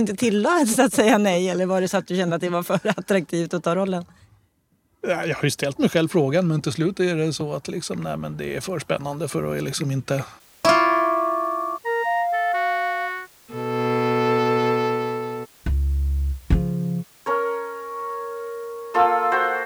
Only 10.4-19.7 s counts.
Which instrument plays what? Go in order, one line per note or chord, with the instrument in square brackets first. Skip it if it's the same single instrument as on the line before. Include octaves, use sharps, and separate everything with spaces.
[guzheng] E4 F4 [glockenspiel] C#6 D6
[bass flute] A#4 [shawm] A#5
[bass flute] F5
[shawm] A4
F#4
[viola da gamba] B2 A4
[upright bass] C#2
C#3 F3
[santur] C#4 A#4 C#5
A#3 F4 A4 E6
F#4 C5 F#5 G5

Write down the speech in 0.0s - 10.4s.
inte tilläts att säga nej eller var det så att du kände att det var för attraktivt att ta rollen? Jag har ju ställt mig själv frågan men till slut är det så att liksom, nej, men det är för spännande för att liksom inte,